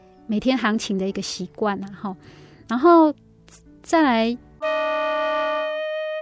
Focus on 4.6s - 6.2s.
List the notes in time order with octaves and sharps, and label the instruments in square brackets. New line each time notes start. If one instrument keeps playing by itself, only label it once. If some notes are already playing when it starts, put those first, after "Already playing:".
[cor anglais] D4 [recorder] D#5